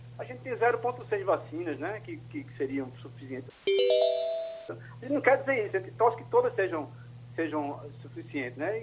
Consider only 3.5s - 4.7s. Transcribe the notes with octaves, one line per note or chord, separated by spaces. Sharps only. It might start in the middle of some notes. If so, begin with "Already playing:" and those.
G4
B4
D#5
E5